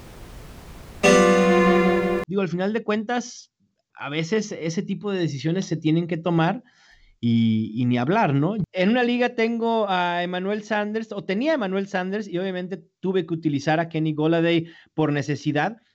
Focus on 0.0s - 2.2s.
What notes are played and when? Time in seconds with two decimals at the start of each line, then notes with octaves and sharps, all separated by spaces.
1.04 F#3 G3 B3 F4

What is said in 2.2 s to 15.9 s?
Digo, al final de cuentas, a veces ese tipo de decisiones se tienen que tomar y, ni hablar, ¿no? En una liga tengo a Emmanuel Sanders, o tenía a Emmanuel Sanders, y obviamente tuve que utilizar a Kenny Goladay por necesidad,